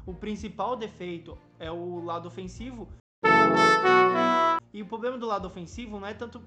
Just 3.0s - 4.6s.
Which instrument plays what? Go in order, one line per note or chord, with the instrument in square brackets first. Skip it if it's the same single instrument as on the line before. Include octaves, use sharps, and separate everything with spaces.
[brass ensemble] F#2 C#3 E3 A3 A4
A4
B2 F#3 B3 F#4
E4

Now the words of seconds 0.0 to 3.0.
O principal defeito é o lado ofensivo.